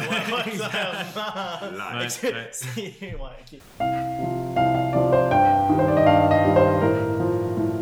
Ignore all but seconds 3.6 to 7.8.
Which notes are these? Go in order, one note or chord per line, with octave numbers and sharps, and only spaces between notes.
C2 F5
C3 F3
C2 F5
F5
C3 F3 D5
C5
G2 G5
D#3 G3
C5
D5
D#5
G2 F5
D#5
D#3 G3
C5
A2 A#4
F3
A2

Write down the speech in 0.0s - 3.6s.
ouais, ouais, clairement. Live. Ouais. Ouais, ok.